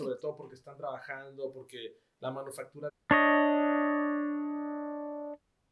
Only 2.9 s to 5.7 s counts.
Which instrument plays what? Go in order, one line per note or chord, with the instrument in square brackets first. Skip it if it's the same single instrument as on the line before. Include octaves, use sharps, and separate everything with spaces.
[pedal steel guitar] D4 C#5 D#5